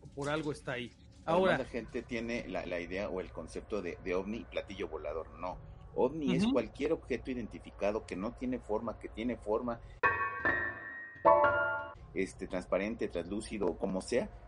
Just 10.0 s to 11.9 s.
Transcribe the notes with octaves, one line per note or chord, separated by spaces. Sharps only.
C#6 G6 A6 A#6 D#7
A6 A#6
D5 E5 A5 B5 C#6
F6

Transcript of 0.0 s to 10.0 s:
por algo está ahí. Ahora, la gente tiene la, la, idea o el concepto de, de ovni platillo volador. No, ovni es cualquier objeto identificado que no tiene forma, que tiene forma